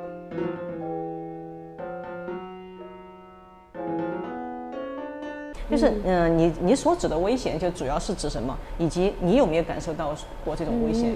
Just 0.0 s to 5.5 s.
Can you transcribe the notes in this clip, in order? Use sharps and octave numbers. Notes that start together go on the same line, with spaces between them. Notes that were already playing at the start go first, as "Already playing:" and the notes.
Already playing: F3 D#4 G4 C5 F5
E3
F#3
F3
F3
E3
G#4 B4 D#5 G5
F3 A#4 C#5 F#5
F3
F#3
F4 A#4 D#5
F3 E4 G#4 C#5 F5 G#5
E3
F3
F#3
B3
C#4 A4 C5 E5
D4
D4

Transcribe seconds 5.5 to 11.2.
就是嗯，你你所指的危险，就主要是指什么？以及你有没有感受到过这种危险？